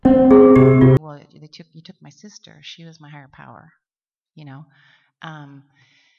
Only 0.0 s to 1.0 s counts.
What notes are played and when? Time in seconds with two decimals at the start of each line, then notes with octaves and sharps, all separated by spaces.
0.05 C4 C#4
0.31 C4 G#4
0.56 C3 G4
0.81 C3 F4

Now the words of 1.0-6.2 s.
Well, they took you took my sister. She was my higher power, you know. Um,